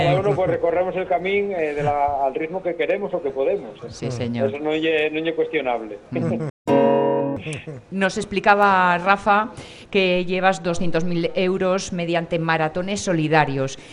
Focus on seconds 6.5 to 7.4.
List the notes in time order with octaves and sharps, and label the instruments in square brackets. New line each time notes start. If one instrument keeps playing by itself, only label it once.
[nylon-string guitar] C#3 A#3 D#4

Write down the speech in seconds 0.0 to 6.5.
Cada uno pues recorremos el camino eh, de la- al ritmo que queremos o que podemos. Sí, señor. Eso no es no es cuestionable.